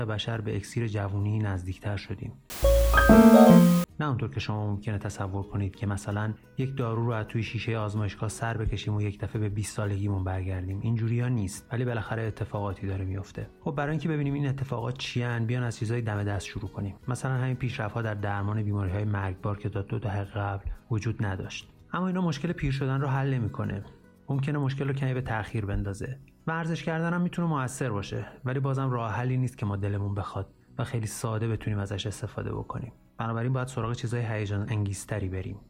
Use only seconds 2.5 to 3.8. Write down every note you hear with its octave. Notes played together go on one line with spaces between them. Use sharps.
A1 C#5
D#6 G6
A3 A#3
C#5 D#5 F#5
F3 C5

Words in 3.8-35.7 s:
نه اونطور که شما ممکنه تصور کنید که مثلا یک دارو رو از توی شیشه آزمایشگاه سر بکشیم و یک دفعه به 20 سالگیمون برگردیم. اینجوری ها نیست ولی بالاخره اتفاقاتی داره میفته. خب برای اینکه ببینیم این اتفاقات چیان بیان از چیزای دم دست شروع کنیم. مثلا همین پیشرفت ها در درمان بیماری های مرگبار که تا دو دهه قبل وجود نداشت. اما اینا مشکل پیر شدن رو حل نمی‌کنه. ممکنه مشکل رو کمی به تاخیر بندازه. ورزش کردن هم می‌تونه موثر باشه ولی بازم راه حلی نیست که ما دلمون بخواد. و خیلی ساده بتونیم ازش استفاده بکنیم. بنابراین باید سراغ چیزهای هیجان انگیزتری بریم.